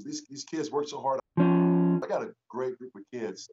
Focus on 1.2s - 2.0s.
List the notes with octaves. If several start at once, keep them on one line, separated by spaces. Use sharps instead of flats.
F3 C#4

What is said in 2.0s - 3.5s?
I got a great group of kids.